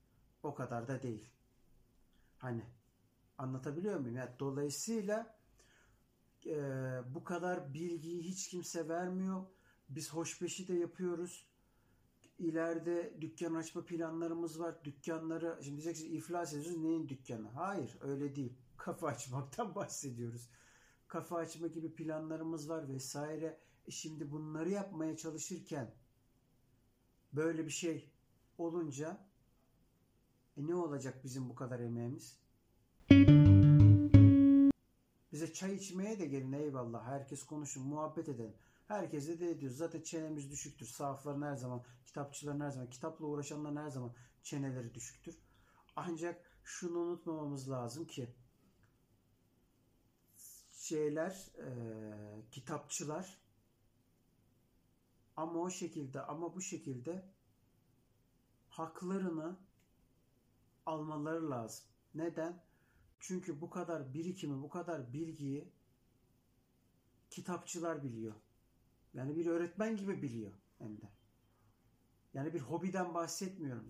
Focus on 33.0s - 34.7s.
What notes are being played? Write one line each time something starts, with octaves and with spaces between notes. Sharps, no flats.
G2 C#4
D3 D4
G2
D3
G#2
G#2 C#4